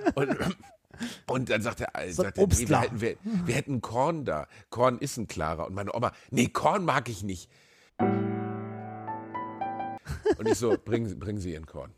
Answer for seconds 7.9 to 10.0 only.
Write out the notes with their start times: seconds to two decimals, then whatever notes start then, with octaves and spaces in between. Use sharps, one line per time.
7.99 A2 G3 F#5
9.07 A5
9.34 B5
9.61 G5
9.79 G5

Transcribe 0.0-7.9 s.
Und, und dann sagt er, so sagt er nee, wir, hätten, wir, wir hätten Korn da. Korn ist ein klarer. Und meine Oma, nee, Korn mag ich nicht.